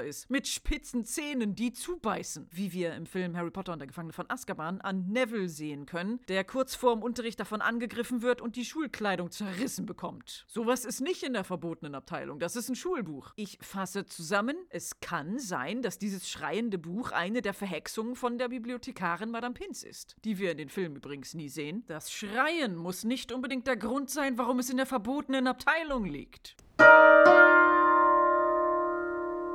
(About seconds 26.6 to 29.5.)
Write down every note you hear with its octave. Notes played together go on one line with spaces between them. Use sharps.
D#4 A#4 D5
F4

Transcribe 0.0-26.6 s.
ist, mit spitzen Zähnen, die zubeißen, wie wir im Film Harry Potter und der Gefangene von Azkaban an Neville sehen können, der kurz vor dem Unterricht davon angegriffen wird und die Schulkleidung zerrissen bekommt. Sowas ist nicht in der verbotenen Abteilung, das ist ein Schulbuch. Ich fasse zusammen, es kann sein, dass dieses schreiende Buch eine der Verhexungen von der Bibliothekarin Madame Pince ist, die wir in den Filmen übrigens nie sehen. Das Schreien muss nicht unbedingt der Grund sein, warum es in der verbotenen Abteilung liegt.